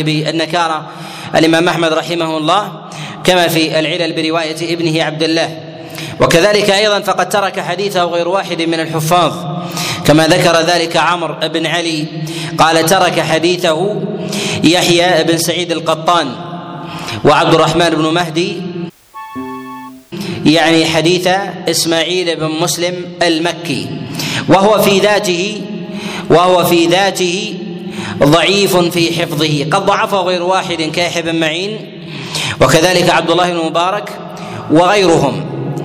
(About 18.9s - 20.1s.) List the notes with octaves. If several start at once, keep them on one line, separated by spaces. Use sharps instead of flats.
A5 C#6
C3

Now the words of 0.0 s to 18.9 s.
بالنكارة. الإمام أحمد رحمه الله كما في العلل برواية ابنه عبد الله. وكذلك أيضا فقد ترك حديثه غير واحد من الحفاظ. كما ذكر ذلك عمرو بن علي قال ترك حديثه يحيى بن سعيد القطان وعبد الرحمن بن مهدي